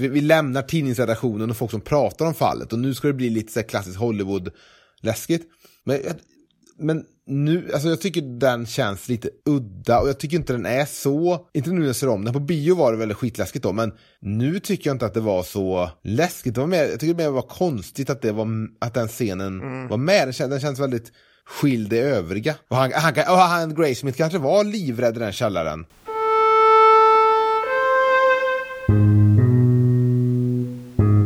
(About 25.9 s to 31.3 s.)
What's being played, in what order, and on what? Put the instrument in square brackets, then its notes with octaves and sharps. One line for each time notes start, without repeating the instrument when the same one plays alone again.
[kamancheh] A4
C5
[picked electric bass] G#2
B2
G#2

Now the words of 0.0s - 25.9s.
Vi, vi lämnar tidningsredaktionen och folk som pratar om fallet. Och nu ska det bli lite så här klassiskt Hollywood-läskigt. Men, men nu, alltså jag tycker den känns lite udda och jag tycker inte den är så, inte nu när jag ser om den, på bio var det väl skitläskigt då, men nu tycker jag inte att det var så läskigt. Det var mer, jag tycker det mer var konstigt att, det var, att den scenen var med. Den känns, den känns väldigt skild i övriga. Och han, han, och han Graysmith kanske var livrädd i den källaren.